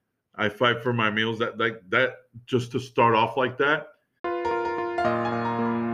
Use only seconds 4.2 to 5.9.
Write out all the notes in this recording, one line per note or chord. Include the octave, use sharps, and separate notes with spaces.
F4 B4
A#4
F4
A#4
F4
F5
A#2 D#5
G#5
A#2
A#5
A#3
B5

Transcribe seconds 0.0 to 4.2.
I fight for my meals. That like that just to start off like that,